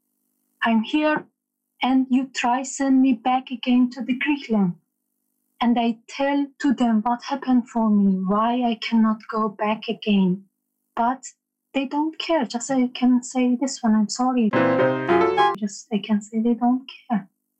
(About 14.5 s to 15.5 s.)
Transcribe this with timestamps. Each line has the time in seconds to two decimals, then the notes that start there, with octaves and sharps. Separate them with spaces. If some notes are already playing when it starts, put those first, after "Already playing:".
14.53 A#2 E3 C4
14.78 C3 D#4 C5
15.09 F#2 F4 G#4 G#5
15.21 F#3 A4
15.38 F4 G4 G#5 C6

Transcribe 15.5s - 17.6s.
Just I can say they don't care.